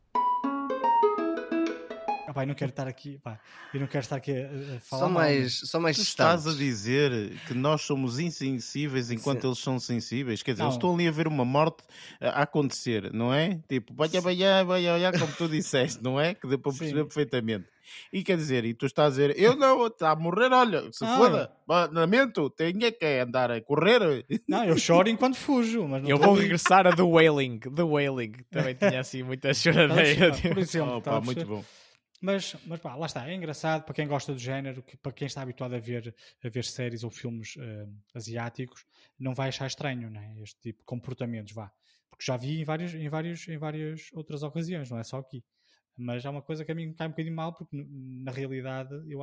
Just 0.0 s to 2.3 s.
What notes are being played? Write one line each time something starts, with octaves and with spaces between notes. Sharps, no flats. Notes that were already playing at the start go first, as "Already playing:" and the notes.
B5
C#4
C5
A#5
G#4
E4
B4
E4
B4
E5
G#5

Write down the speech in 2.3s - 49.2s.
Oh, pá, eu não quero estar aqui, pá, eu não quero estar aqui a, a falar. Só mais, só mais tu estás a dizer que nós somos insensíveis enquanto Sim. eles são sensíveis. Quer dizer, não. eles estão ali a ver uma morte a acontecer, não é? Tipo, vai, vai, vai, vai, vai, como tu disseste, não é? Que deu para perceber perfeitamente. E quer dizer, e tu estás a dizer, eu não, está a morrer, olha, se ah, foda, lamento, tenho é que andar a correr. Não, eu choro enquanto fujo. Mas eu vou regressar a The Wailing, The Wailing, também tinha assim muita choradeira. Por exemplo, oh, pá, muito bom. Mas, mas pá, lá está, é engraçado para quem gosta do género, que, para quem está habituado a ver, a ver séries ou filmes uh, asiáticos, não vai achar estranho, né? Este tipo de comportamentos, vá. Porque já vi em, vários, em, vários, em várias outras ocasiões, não é só aqui. Mas é uma coisa que a mim cai um bocadinho mal, porque na realidade eu